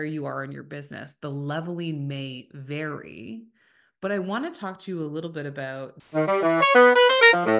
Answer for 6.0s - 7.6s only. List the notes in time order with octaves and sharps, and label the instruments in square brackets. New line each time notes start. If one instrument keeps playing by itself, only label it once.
[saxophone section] D#3
G3
E3
C#5
B3
B4
C5
A#4
F3
A2